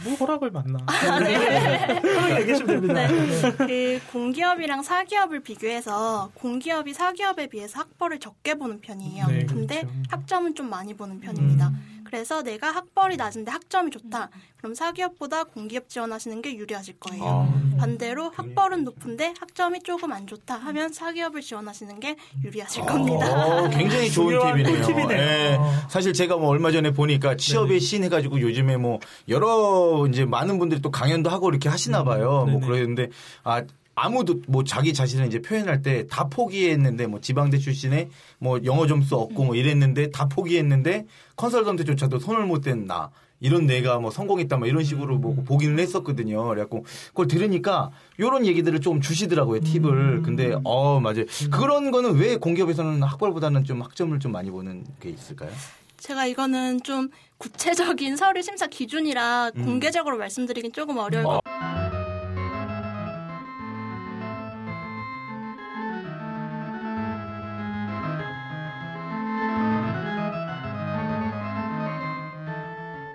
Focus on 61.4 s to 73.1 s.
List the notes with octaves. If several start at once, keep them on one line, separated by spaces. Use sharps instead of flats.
C4 E5
E3 F#5
F#2 E5
F#2 D#5
F#2
F#2
C4 C#5
G#2 E5
G#2 E5
G#2 E5
D#5
E3
E5
E3
C4
C4
A2
C4
F#3
A2
C4 E5
A2
A2
E3 C5
A2
C4
C3
A3
C4
C4 G#4
G#4
A3
A4
F#3 F#4
D#3 E4
A3
D#3
A3
E4
A3
F#4
A3 E4
G#2 E4
G#2
G#2
G#2
G#3
G#2
C4 E4
D#3 E4
C3 G#4
C3
D#3
C3
E3
C4
A3
C4
A4
A3
E4
A2 D#4
C3 D#4
E4
E3
F#4
G#3 G#4
E3 D#5
E3 E5
C3 F#5
G#2 E5
D#5
D#3
D#5
A3 C#5
G#2 D#5
C#5
G#2
D#5
C4 E5
A3 E5
D#3
D#5
C4 C#5
D#3 C5
D#3
D#3
E3 A4
E3
E3
C#3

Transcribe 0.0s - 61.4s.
뭐 허락을 받나. 편하게 얘기하시면 됩니다. 네. 네. 그 공기업이랑 사기업을 비교해서 공기업이 사기업에 비해서 학벌을 적게 보는 편이에요. 네, 근데 그렇죠. 학점은 좀 많이 보는 편입니다. 음. 그래서 내가 학벌이 낮은데 학점이 좋다. 그럼 사기업보다 공기업 지원하시는 게 유리하실 거예요. 아. 반대로 학벌은 높은데 학점이 조금 안 좋다 하면 사기업을 지원하시는 게 유리하실 어, 겁니다. 굉장히 좋은 팁이네요. 꿀팁이네요. 예. 어. 사실 제가 뭐 얼마 전에 보니까 취업의 신 해가지고 요즘에 뭐 여러 이제 많은 분들이 또 강연도 하고 이렇게 하시나 봐요. 뭐 네네. 그러는데 아 아무도 뭐 자기 자신을 이제 표현할 때 다 포기했는데 뭐 지방대 출신에 뭐 영어 점수 없고 뭐 이랬는데 다 포기했는데 컨설턴트조차도 손을 못 댄 나. 이런 내가 뭐 성공했다 뭐 이런 식으로 뭐 보기는 했었거든요. 그래갖고 그걸 들으니까 요런 얘기들을 좀 주시더라고요. 팁을. 근데 어 맞아요. 그런 거는 왜 공기업에서는 학벌보다는 좀 학점을 좀 많이 보는 게 있을까요? 제가 이거는 좀 구체적인 서류 심사 기준이라 공개적으로 말씀드리긴 조금 어려울 것 음.